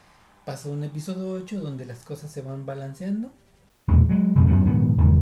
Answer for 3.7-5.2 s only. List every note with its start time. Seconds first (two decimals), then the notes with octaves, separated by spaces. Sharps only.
3.88 B1 E2 A#2 G#3
4.09 F#3 G#3
4.35 F#1 F2 B2 G#3
4.48 F#2 F#3 G3 B3
4.65 A#1 G#2 D#3 B3
4.98 F#1 E2 G#2 D#3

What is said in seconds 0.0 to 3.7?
Pasa un episodio 8 donde las cosas se van balanceando.